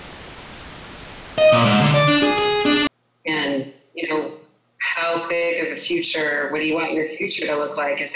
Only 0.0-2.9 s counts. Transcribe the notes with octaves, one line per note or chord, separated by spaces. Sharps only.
D#5
A#2
G#2
D3
D5
D4
G#4
G#4
D4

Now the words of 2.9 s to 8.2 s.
And, you know, how big of a future, what do you want your future to look like is